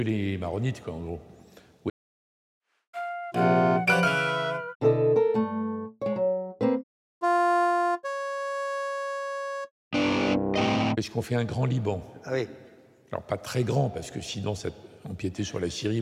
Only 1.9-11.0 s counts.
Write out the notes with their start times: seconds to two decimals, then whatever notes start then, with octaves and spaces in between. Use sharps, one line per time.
2.94 F5
3.34 A#1 C3 F4 F#5
3.88 F3 F#3 G4 B4 D5 F#6 D7
4.03 C#3 E3 E5 F6
4.81 B2 D3 E4 G4 A4 D#5
5.16 A4 A#4
5.34 G2 A3
6.01 G#3 C#5
6.16 F#3
6.61 A#3 C4 B4
7.22 F4
8.04 C#5
9.94 C2 G2 B3 D4
10.56 A2 C4 D#5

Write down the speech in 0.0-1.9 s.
les maronites, quoi, en gros? Ou